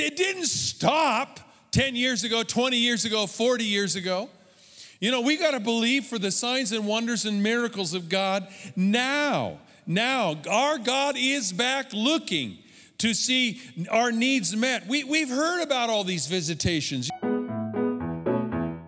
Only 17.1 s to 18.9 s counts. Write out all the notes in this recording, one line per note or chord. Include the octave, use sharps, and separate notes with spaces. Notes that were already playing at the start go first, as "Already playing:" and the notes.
Already playing: F#5
G#3 B3
A2
G#3 B3
E2
B2 A3 C#4
E2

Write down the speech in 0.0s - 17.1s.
It didn't stop 10 years ago, 20 years ago, 40 years ago. You know, we got to believe for the signs and wonders and miracles of God now. Now, our God is back looking to see our needs met. We, we've heard about all these visitations.